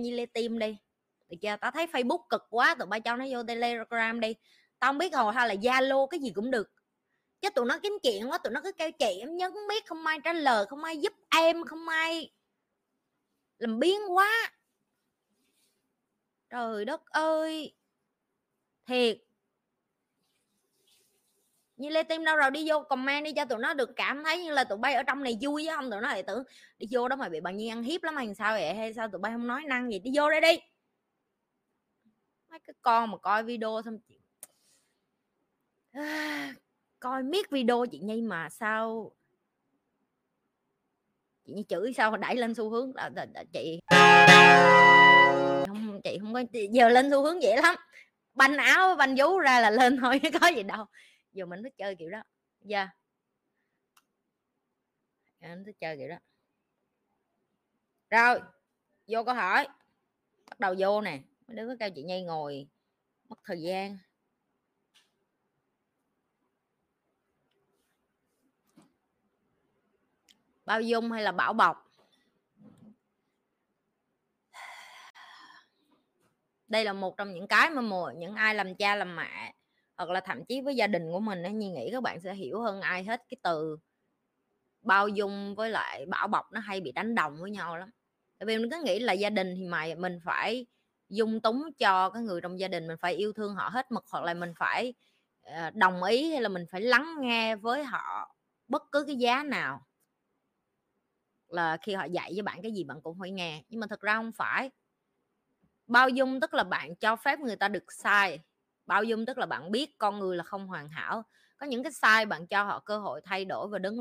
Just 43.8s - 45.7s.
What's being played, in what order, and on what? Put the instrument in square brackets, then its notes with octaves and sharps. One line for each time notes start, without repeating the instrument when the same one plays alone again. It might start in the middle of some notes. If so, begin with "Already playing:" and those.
[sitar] C#3 F3 [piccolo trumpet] G#5
[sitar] C#3 F3
[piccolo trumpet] B5